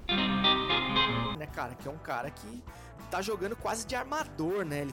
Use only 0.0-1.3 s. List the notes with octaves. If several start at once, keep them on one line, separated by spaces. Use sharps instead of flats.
G3 F4
C4 D#4
C3
D#4 G4
C3
C4 F4 G#4
G#3
G#4 C5
A#2